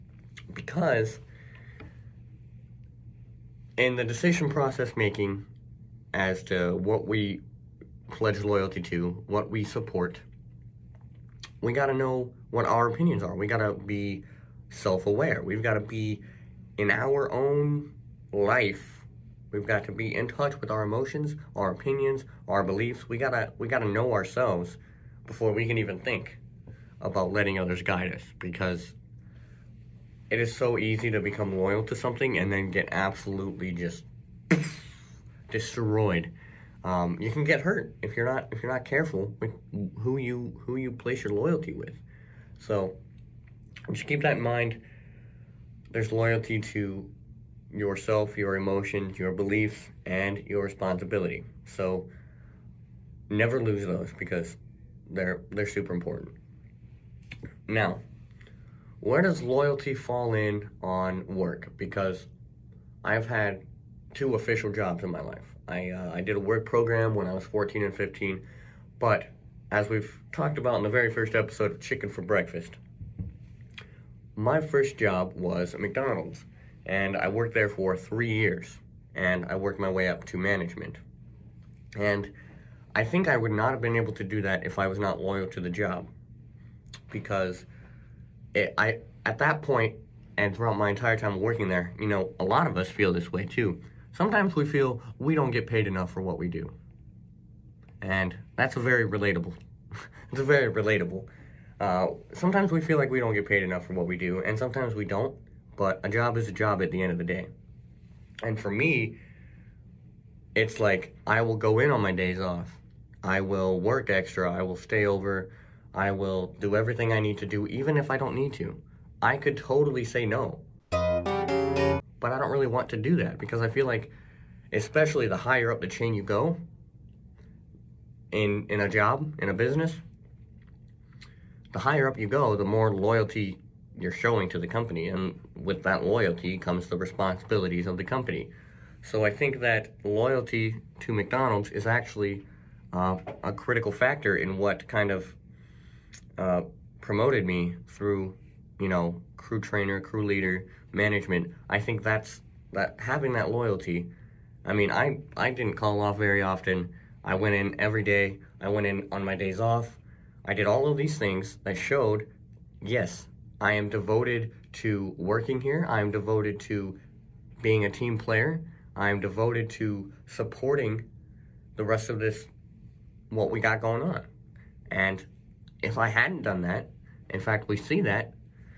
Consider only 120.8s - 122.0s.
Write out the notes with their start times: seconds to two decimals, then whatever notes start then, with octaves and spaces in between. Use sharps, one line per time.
120.92 F2 F4 B4 D#5
121.26 C#3 G3 F#5
121.48 C#3 F#3 G4 F5
121.76 A#3 C#4 G4 A4 B4 A#5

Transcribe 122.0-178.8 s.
but I don't really want to do that because I feel like, especially the higher up the chain you go in in a job in a business, the higher up you go, the more loyalty you're showing to the company, and with that loyalty comes the responsibilities of the company. So I think that loyalty to McDonald's is actually uh, a critical factor in what kind of uh, promoted me through, you know, crew trainer, crew leader, management. I think that's that having that loyalty. I mean, I I didn't call off very often. I went in every day. I went in on my days off. I did all of these things that showed, yes, I am devoted to working here. I am devoted to being a team player. I am devoted to supporting the rest of this what we got going on. And if I hadn't done that, in fact, we see that